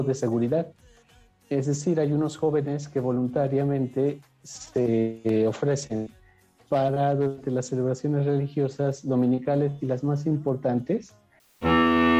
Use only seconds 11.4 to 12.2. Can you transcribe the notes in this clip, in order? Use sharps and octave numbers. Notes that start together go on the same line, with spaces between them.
E2 E3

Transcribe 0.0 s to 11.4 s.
de seguridad. Es decir, hay unos jóvenes que voluntariamente se ofrecen para durante las celebraciones religiosas dominicales y las más importantes,